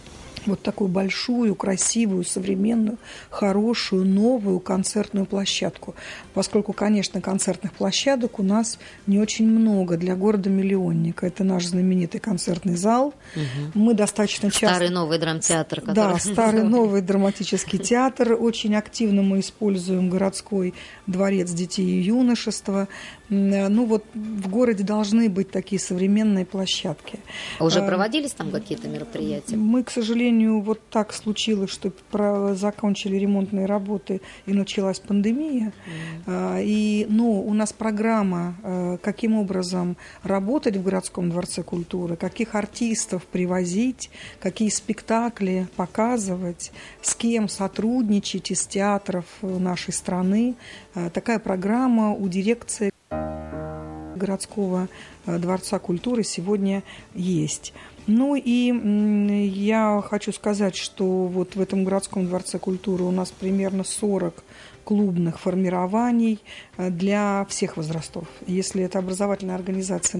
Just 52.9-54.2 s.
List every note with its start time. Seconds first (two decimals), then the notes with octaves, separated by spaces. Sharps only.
53.11 D#2 D#5
53.52 D#3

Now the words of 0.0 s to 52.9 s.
вот такую большую, красивую, современную, хорошую, новую концертную площадку. Поскольку, конечно, концертных площадок у нас не очень много для города-миллионника. Это наш знаменитый концертный зал. Угу. Мы достаточно часто... Старый новый драмтеатр. Который... Да, старый новый драматический театр. Очень активно мы используем городской дворец детей и юношества. Ну вот в городе должны быть такие современные площадки. А уже а, проводились там какие-то мероприятия? Мы, к сожалению, вот так случилось, что про, закончили ремонтные работы и началась пандемия. Mm. И, но у нас программа, а, каким образом работать в городском дворце культуры, каких артистов привозить, какие спектакли показывать, с кем сотрудничать из театров нашей страны. Такая программа у дирекции